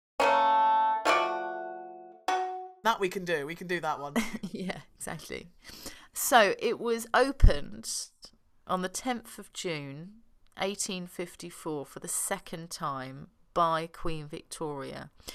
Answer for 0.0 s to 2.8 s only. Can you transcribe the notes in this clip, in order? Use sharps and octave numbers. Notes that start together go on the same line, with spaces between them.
A3 A#3 C#4
F3 A3 F#4 D5
F#4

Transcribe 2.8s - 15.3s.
That we can do. We can do that one. yeah, exactly. So it was opened on the 10th of June, 1854, for the second time by Queen Victoria.